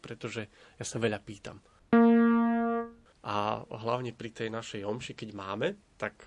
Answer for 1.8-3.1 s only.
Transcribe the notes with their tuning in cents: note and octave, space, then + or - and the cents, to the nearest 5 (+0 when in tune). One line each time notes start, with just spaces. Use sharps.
A#3 -10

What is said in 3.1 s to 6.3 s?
A hlavne pri tej našej omši, keď máme, tak